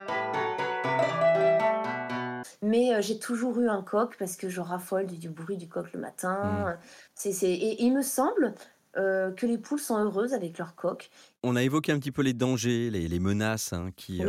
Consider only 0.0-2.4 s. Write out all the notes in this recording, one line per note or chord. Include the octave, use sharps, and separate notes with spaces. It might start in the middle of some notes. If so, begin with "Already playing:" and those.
Already playing: G3
A2 B4
F#3 A4
F#3 B4
C3 B4
E5
D5
E3
E5
G3
E5
A3
B2
B2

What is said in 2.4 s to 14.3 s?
Mais j'ai toujours eu un coq parce que je raffole du, du bruit du coq le matin. C'est, c'est- et, il me semble euh, que les poules sont heureuses avec leur coq. On a évoqué un petit peu les dangers, les, les menaces hein, qui, Oui.